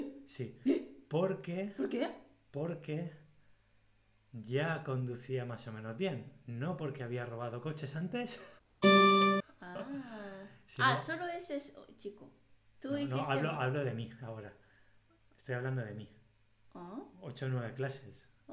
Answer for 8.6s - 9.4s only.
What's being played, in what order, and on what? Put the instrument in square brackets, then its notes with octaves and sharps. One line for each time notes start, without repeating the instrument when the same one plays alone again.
[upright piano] G3 [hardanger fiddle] D5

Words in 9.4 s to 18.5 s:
Ah, ah solo ese es oh, chico. Tú No, no, hablo, hablo de mí ahora. Estoy hablando de mí. Ah, 8 o 9 clases, Oh.